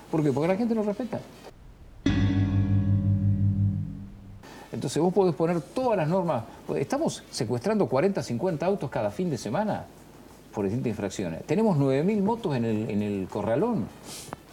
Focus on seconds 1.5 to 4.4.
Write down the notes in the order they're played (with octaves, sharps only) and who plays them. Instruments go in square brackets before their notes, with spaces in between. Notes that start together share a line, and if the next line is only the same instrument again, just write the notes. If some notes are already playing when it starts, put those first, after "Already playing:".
[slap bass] G#1 G2 C#4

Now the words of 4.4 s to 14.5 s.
Entonces vos podés poner todas las normas. Estamos secuestrando 40, 50 autos cada fin de semana por distintas infracciones. Tenemos 9.000 motos en el corralón.